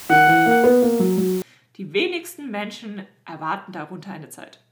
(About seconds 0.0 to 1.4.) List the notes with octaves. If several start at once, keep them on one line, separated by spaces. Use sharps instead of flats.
D#3 F#5
E3
A#3
B3
A#3
F#3
F#3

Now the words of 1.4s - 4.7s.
Die wenigsten Menschen erwarten darunter eine Zeit.